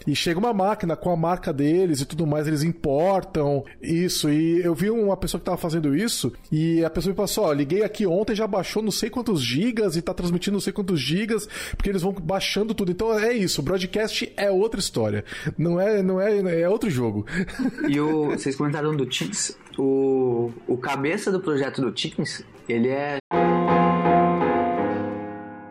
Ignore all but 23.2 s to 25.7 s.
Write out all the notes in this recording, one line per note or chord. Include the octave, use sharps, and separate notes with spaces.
F2 F3 B3 F4 G#4
F2 F3 B3 F4 G#4
F2 F3 B3 F4 G#4
F2 F3 B3 F4 G#4
G#2 G#3 B3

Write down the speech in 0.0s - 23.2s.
E chega uma máquina com a marca deles e tudo mais, eles importam isso. E eu vi uma pessoa que tava fazendo isso e a pessoa me passou: ó, liguei aqui ontem, já baixou não sei quantos gigas e tá transmitindo não sei quantos gigas, porque eles vão baixando tudo. Então é isso, o broadcast é outra história. Não é, não é, é outro jogo. E o, vocês comentaram do Teams, o, o cabeça do projeto do Teams, ele é